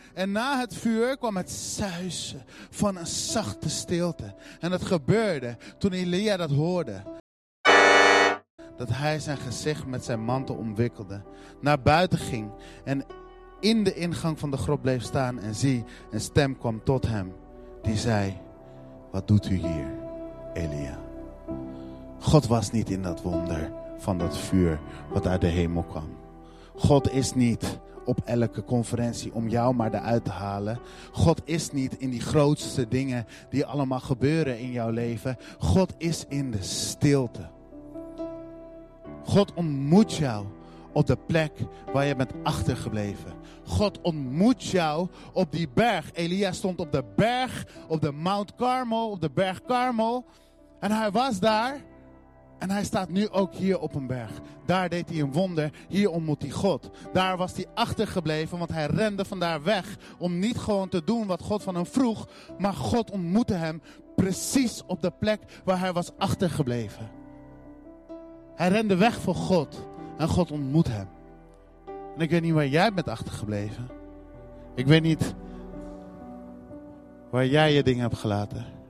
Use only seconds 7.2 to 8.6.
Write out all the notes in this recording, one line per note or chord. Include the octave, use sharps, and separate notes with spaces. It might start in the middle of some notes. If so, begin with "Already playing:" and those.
G2 G#3 A#3 D5 E5 F#5